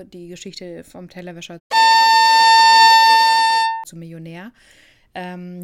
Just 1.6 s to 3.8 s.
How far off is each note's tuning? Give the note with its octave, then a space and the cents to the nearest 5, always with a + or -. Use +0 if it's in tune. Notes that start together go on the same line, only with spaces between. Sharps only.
A5 +40